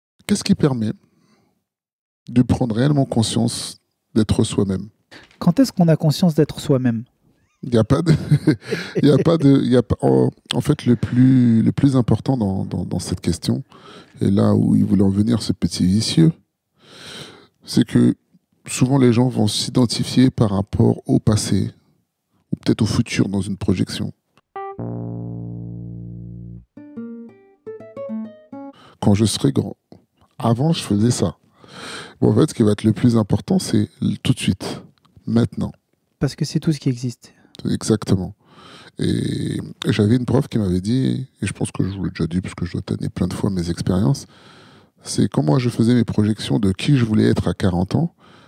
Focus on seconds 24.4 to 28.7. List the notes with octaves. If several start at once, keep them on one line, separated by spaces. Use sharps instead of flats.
G4
A#1
D4
A#3
G4
A4
E5
C#5
A3
D#5
C#4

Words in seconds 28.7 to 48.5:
Quand je serai grand. Avant, je faisais ça. Bon, en fait, ce qui va être le plus important, c'est tout de suite, maintenant. Parce que c'est tout ce qui existe. Exactement. Et j'avais une prof qui m'avait dit, et je pense que je vous l'ai déjà dit, parce que je dois tanner plein de fois mes expériences, c'est quand moi je faisais mes projections de qui je voulais être à 40 ans,